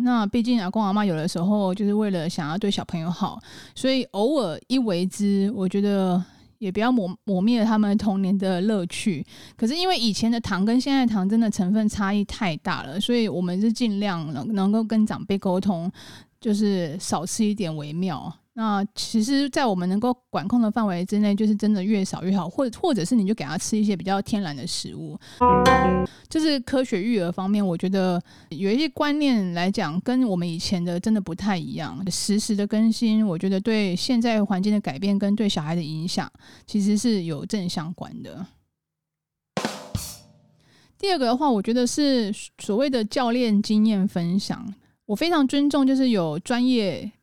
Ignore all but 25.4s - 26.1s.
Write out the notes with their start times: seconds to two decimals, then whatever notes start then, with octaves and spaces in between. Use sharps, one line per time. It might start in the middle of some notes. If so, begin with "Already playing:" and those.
Already playing: D2 B3
25.49 D3 F#3
25.66 D2 C4
25.83 D3 F#3